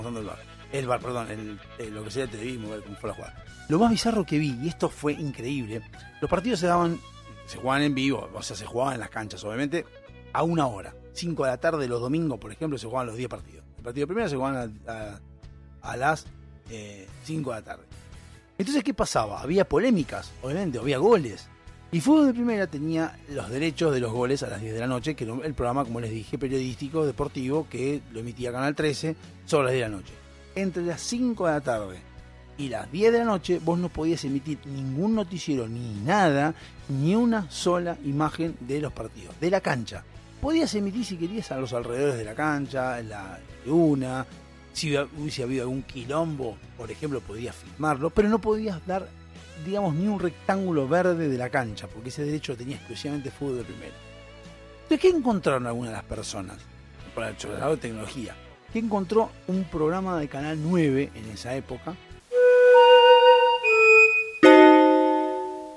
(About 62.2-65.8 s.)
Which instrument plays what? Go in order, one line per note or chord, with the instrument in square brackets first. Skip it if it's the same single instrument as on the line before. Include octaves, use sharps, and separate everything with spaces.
[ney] B4
[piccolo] A#5
[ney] A4 [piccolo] D#7
[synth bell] D#4 F#4 C5 D#5 A5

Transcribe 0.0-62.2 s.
mostrando el bar. El bar, perdón, el, eh, lo que sería el televismo, cómo fue la jugada. Lo más bizarro que vi, y esto fue increíble, los partidos se daban, se jugaban en vivo, o sea, se jugaban en las canchas, obviamente, a una hora. 5 de la tarde los domingos, por ejemplo, se jugaban los 10 partidos. El partido de primera se jugaban a, las 5 de la tarde. Entonces, ¿qué pasaba? Había polémicas, obviamente, había goles. Y Fútbol de Primera tenía los derechos de los goles a las 10 de la noche, que era el programa, como les dije, periodístico, deportivo, que lo emitía Canal 13 sobre las 10 de la noche. Entre las 5 de la tarde y las 10 de la noche, vos no podías emitir ningún noticiero ni nada, ni una sola imagen de los partidos, de la cancha. Podías emitir si querías a los alrededores de la cancha, en la una, si hubiese habido algún quilombo, por ejemplo, podías filmarlo, pero no podías dar, digamos, ni un rectángulo verde de la cancha, porque ese derecho tenía exclusivamente fútbol de primera. Entonces, ¿qué encontraron algunas de las personas? Para el de tecnología. Que encontró un programa de Canal 9 en esa época,